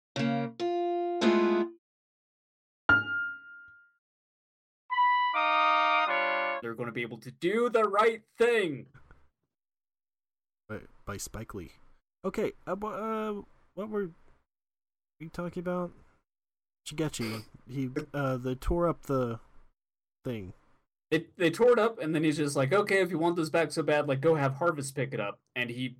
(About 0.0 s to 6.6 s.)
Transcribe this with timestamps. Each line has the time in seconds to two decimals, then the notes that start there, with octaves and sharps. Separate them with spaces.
0.16 C#3 A#3
0.60 F4
1.21 G#3 A3 B3 E4 F4 G#4
2.89 F6
4.92 B5
5.34 D#4 F5 D6 D#6
6.07 G3 D4 F4 C#5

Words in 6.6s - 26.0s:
they're going to be able to do the right thing. by, by Spike Lee. Okay, uh, uh, what were we talking about? Shigechi. He uh, they tore up the thing. They, they tore it up, and then he's just like, okay, if you want this back so bad, like, go have Harvest pick it up. And he,